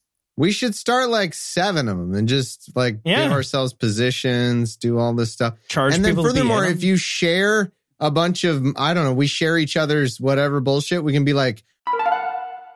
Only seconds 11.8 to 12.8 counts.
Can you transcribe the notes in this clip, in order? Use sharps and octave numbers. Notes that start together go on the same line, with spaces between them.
B5
A#4
A5
F5
F#5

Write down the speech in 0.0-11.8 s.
we should start like seven of them and just like Yeah. give ourselves positions, do all this stuff. Charge and then people to be furthermore, if you share a bunch of, I don't know, we share each other's whatever bullshit, we can be like,